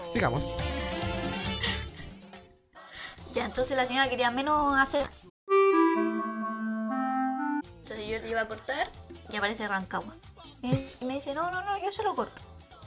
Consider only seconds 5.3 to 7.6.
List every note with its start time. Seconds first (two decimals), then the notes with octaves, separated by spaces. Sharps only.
5.50 G4
5.73 E4
5.96 A3
6.20 A3
6.43 A3
6.90 C4
7.38 D4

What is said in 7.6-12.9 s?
Entonces yo le iba a cortar y aparece Rancagua. Y me dice, no, no, no, yo se lo corto.